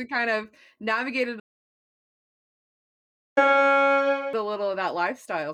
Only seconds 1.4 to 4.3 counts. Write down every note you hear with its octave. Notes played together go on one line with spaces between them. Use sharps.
C#4